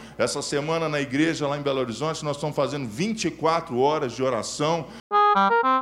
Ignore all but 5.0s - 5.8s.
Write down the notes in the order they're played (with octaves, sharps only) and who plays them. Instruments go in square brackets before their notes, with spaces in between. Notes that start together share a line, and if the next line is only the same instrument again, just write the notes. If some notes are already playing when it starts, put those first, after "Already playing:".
[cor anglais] G#4
G3
A#4
C4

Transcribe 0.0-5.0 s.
Essa semana na igreja lá em Belo Horizonte nós estamos fazendo 24 horas de oração